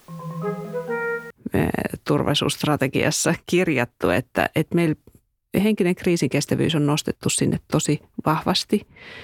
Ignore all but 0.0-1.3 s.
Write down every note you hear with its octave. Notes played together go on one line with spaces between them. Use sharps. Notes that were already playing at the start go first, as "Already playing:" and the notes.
E3
D#3
E3
F#3 G#4
G#3
B4
A#3 A#4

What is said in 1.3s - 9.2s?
turvallisuusstrategiassa kirjattu, että, että meillä henkinen kriisikestävyys on nostettu sinne tosi vahvasti